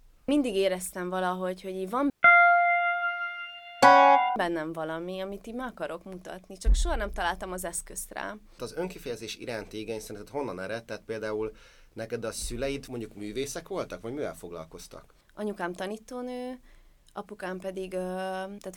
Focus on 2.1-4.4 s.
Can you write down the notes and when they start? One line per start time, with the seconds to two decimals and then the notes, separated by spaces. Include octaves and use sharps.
2.24 F5
3.83 C#4 F#5 G5 B5